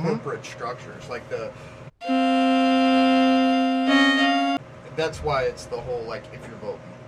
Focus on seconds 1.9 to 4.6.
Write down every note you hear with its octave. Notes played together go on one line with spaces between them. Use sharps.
C4 F5
C#4 D#5
C#4 F5